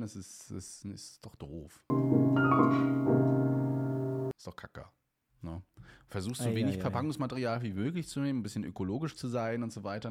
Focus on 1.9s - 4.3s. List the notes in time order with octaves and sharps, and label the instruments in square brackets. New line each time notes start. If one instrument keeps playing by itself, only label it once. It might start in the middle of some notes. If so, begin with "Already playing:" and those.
Already playing: [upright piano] C3 D#3 A#3 C#4 C6
C3 D#3 A#3 C#4
F6
D#6
C#6
C3 D#3 A#3 C#4 C6
C3 D#3 A#3 C#4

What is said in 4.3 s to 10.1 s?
Ist doch kacke. Ne? Versuchst so Ei, wenig ei, ei. Verpackungsmaterial wie möglich zu nehmen, ein bisschen ökologisch zu sein und so weiter.